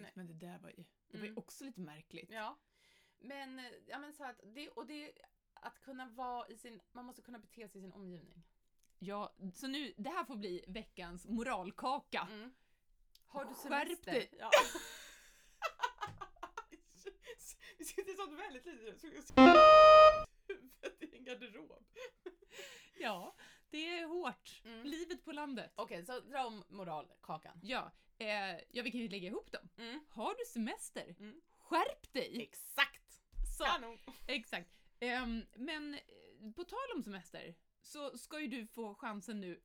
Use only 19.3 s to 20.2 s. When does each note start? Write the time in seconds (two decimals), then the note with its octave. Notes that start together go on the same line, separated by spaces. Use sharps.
19.37 C4
19.46 F4
19.55 D#5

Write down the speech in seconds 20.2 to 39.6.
huvudet i en garderob. Ja, det är hårt. Mm. Livet på landet. Okej, så dra om moralkakan. Ja, eh, ja, vi kan ju lägga ihop dem. Mm. Har du semester? Mm. Skärp dig! Exakt! Så, Kanon! exakt. Ehm, men eh, på tal om semester så ska ju du få chansen nu.